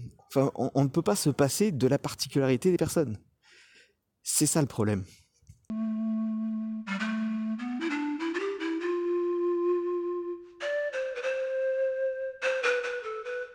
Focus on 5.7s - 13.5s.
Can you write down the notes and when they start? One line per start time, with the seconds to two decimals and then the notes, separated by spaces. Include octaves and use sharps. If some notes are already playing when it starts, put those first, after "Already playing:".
Already playing: A3
6.87 G3
7.00 A3
7.59 B3
7.80 E4
7.90 D4
8.19 E4
8.34 F4
8.40 G4
8.60 E4
8.81 F4
10.61 D5
10.93 C5
11.15 B4
11.22 C5
12.43 C5
12.63 B4
12.83 B4
13.03 A4
13.25 B4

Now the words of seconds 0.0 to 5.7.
enfin, on ne peut pas se passer de la particularité des personnes. C'est ça le problème.